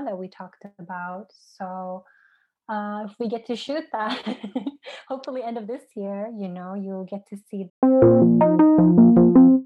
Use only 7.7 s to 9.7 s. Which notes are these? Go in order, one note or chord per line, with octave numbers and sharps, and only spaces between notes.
C4
A#2
F3
D#4
D#4
F3
A#3
F3
C4